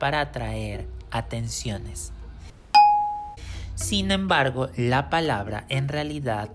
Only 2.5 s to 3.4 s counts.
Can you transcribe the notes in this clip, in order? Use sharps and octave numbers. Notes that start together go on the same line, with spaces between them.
G#5